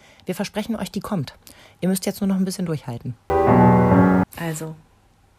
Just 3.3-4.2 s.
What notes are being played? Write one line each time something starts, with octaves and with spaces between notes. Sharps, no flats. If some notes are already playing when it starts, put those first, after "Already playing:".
Already playing: E2 G4 B4
B2 F#3
F#2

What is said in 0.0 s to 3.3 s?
wir versprechen euch, die kommt. Ihr müsst jetzt nur noch ein bisschen durchhalten.